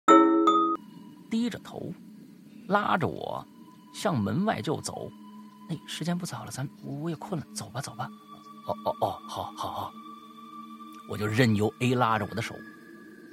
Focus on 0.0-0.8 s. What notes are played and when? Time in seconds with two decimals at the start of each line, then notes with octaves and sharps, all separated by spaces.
0.08 C#4 E4 G#4 C#5 E6
0.47 D#6